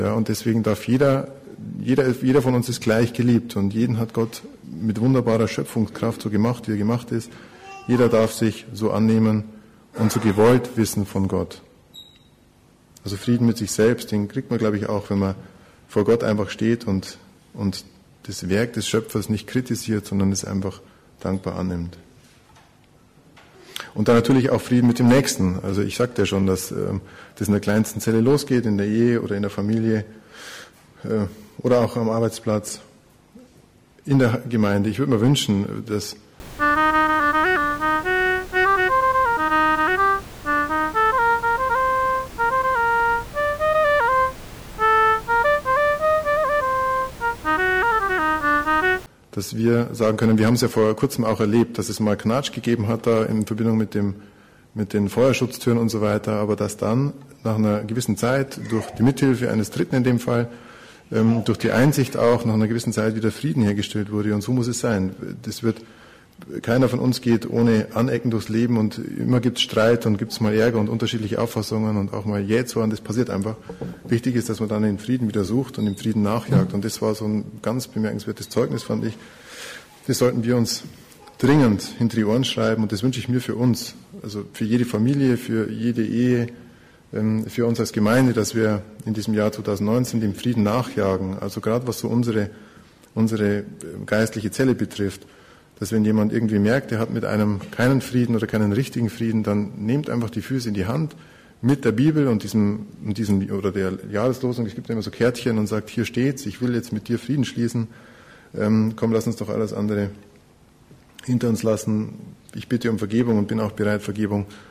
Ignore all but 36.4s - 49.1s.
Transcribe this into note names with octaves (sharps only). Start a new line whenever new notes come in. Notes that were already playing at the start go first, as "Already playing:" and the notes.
D4
D#4
D#4
D#4
D4
D#4
F#4
D4
D#4
F#4
F#4
G4
F#4
C5
C5
C5
A#4
D#4
D#4
D#4
F#4
G4
D4
D#4
A4
C5
A#4
A#4
C5
A#4
C5
A#4
C5
C5
A#4
D5
D#5
D#5
D5
A#4
C5
A4
A#4
D5
C5
D5
D#5
D5
D#5
C5
D5
C5
A#4
D#4
F#4
A#4
A4
G4
F#4
D#4
D4
D#4
F#4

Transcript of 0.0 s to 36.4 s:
Ja, und deswegen darf jeder jeder, jeder von uns ist gleich geliebt und jeden hat Gott mit wunderbarer Schöpfungskraft so gemacht, wie er gemacht ist. Jeder darf sich so annehmen und so gewollt wissen von Gott. Also Frieden mit sich selbst, den kriegt man, glaube ich, auch, wenn man vor Gott einfach steht und, und das Werk des Schöpfers nicht kritisiert, sondern es einfach dankbar annimmt. Und dann natürlich auch Frieden mit dem Nächsten. Also ich sagte ja schon, dass ähm, das in der kleinsten Zelle losgeht, in der Ehe oder in der Familie. Äh, oder auch am Arbeitsplatz, in der Gemeinde. Ich würde mir wünschen, dass,